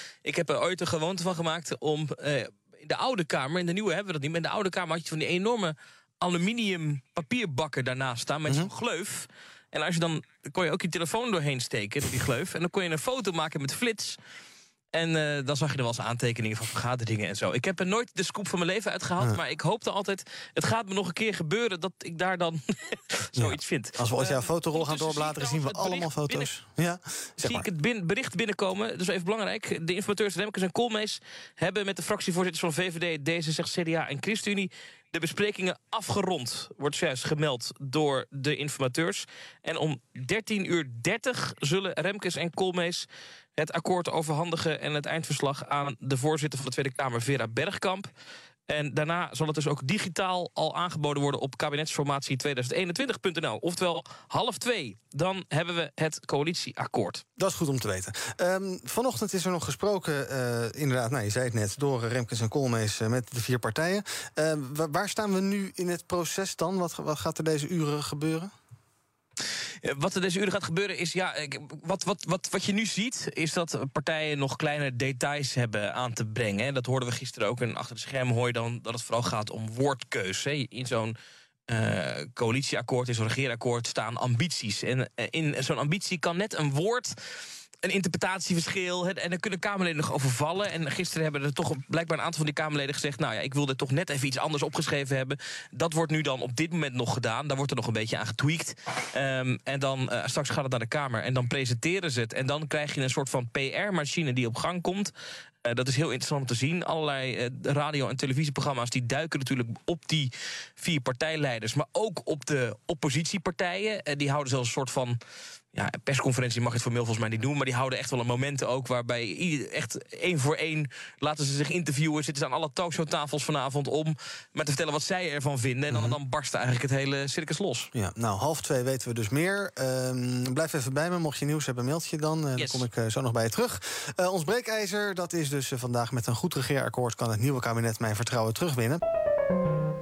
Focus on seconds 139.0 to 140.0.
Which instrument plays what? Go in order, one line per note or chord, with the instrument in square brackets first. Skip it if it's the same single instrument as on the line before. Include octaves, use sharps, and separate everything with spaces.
[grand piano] E5
D#5
D5
C#5
[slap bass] F#3 [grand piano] C5
[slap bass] D#3